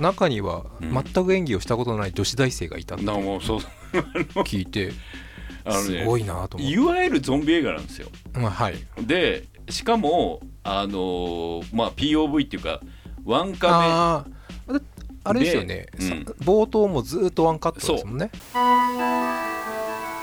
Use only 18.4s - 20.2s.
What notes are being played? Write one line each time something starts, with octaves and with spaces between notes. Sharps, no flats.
B3 B5
B3
E4 A5
G4
A3
A3
E4 A5
F#5